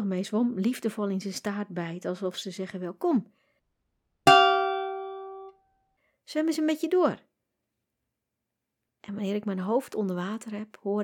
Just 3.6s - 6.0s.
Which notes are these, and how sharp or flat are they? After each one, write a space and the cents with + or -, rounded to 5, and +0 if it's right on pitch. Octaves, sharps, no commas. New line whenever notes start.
G4 -25 F5 +0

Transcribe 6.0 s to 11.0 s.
zwem eens een beetje door. En wanneer ik mijn hoofd onder water heb, hoor